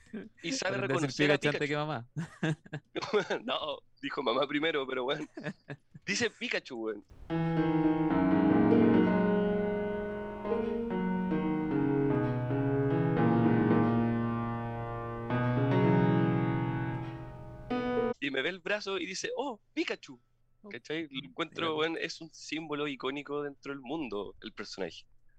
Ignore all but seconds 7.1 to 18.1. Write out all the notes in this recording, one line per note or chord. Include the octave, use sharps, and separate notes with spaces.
E3
D#3
D#3
F#2
G#2
A#2
A#3
G#3
F#3
G#3
G#3
A#3
F#3
D#3
C#3
B2
C#3
E3
A#2
G#2
A#2
B2
C#3
F#3
E3
B3
A#3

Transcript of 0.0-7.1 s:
y a decir reconocer a Pikachu que mamá. no, dijo mamá primero, pero bueno. Dice Pikachu, weón.